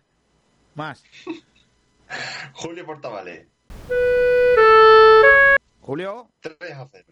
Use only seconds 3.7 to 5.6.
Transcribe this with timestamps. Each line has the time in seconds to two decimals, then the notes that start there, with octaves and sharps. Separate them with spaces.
3.90 B4
4.56 A4
5.23 C#5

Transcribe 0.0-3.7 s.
más. Julio Portavales,